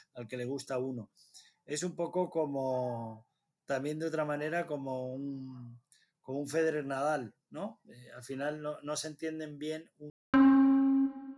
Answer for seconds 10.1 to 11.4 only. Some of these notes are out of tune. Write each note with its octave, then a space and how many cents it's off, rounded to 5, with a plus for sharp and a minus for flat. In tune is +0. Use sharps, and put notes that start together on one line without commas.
C#4 -40